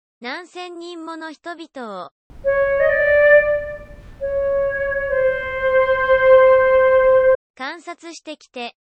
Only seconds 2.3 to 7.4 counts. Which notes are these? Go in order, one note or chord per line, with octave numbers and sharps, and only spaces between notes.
C#5
D#5
D5
C#5
C5